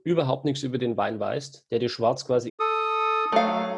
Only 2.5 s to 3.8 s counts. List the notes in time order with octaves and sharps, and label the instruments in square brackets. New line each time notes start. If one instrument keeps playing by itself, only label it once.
[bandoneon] A4 D#6
[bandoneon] F#3 [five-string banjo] A3 F5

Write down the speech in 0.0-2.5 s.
überhaupt nichts über den Wein weißt, der dir schwarz quasi